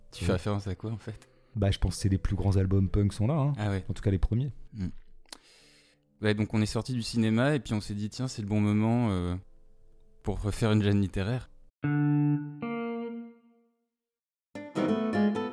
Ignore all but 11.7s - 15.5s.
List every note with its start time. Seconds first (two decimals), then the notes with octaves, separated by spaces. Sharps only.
11.84 D3
12.62 A#3
14.55 D4
14.75 B2 D#3 E3 G3 B3 C4
14.88 A3 B3
15.13 G#3 F4 D5
15.35 B3 A4